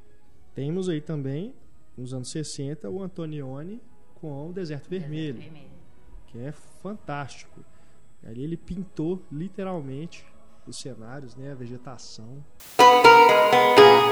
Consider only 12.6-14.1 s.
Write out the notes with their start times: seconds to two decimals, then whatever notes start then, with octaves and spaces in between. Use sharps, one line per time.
12.79 B3 B4
13.04 B3 A#4
13.29 G#3
13.52 B3
13.77 A#2 G#4